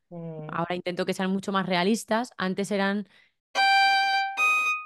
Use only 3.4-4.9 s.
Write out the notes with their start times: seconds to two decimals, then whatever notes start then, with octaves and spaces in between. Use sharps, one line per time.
3.55 G5
4.37 D#6